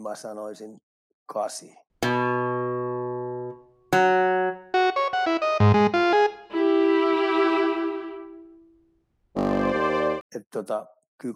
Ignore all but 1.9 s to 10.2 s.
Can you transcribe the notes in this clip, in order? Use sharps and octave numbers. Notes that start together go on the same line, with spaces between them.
B2
F#3
F#4
C#5
F#5
E4
D#5
G#2
G#3
F4
G#4
E4 G4
G1 C5 D5
D#2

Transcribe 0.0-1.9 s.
mä sanoisin kasi.